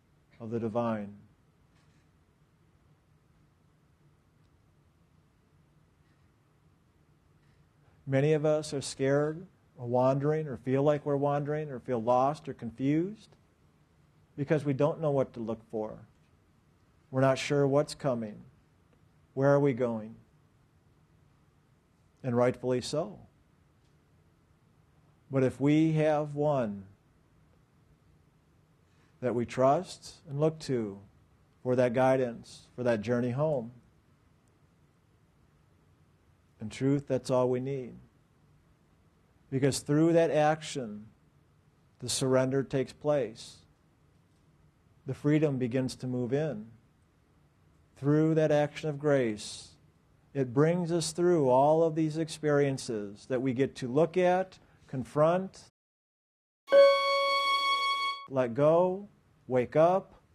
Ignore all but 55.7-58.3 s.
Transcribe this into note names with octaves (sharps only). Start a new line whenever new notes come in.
C#5 C#6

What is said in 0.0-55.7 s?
of the divine. Many of us are scared or wandering or feel like we're wandering or feel lost or confused because we don't know what to look for. We're not sure what's coming. Where are we going? And rightfully so. But if we have one that we trust and look to for that guidance, for that journey home. In truth, that's all we need. Because through that action, the surrender takes place. The freedom begins to move in. Through that action of grace, it brings us through all of these experiences that we get to look at, confront,